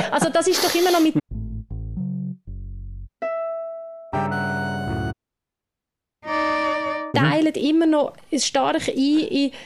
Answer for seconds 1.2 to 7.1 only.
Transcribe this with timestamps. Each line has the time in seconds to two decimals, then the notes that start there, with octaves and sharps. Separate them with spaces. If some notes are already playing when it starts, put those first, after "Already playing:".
1.31 G#1 A2
1.70 A1
1.97 C#3 F#3
2.47 F#1
3.22 E5
4.13 G2 C#3 G3 G4 E5 G5 A#5
4.31 F#5 F#6
4.87 C#2 F#2 A2
6.25 D#4 D5